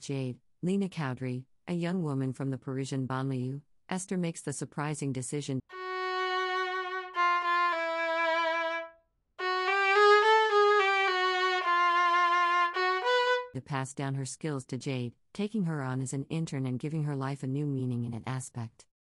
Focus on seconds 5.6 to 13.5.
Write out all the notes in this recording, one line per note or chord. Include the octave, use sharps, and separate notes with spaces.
F#4
F4
F4
E4
F#4
G4
G#4
A4
G#4
G4
F#4
F4
F#4
B4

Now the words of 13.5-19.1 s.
to pass down her skills to Jade, taking her on as an intern and giving her life a new meaning and an aspect.